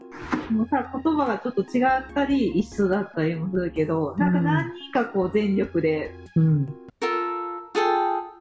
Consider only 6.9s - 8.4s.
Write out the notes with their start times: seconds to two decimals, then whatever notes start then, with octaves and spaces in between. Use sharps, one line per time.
7.02 F4 A4 A#4
7.75 F4 G#4 A4 G5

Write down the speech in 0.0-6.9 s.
もうさ、言葉がちょっと違ったり、一緒だったりもするけど、なんか何人かこう全力でうん。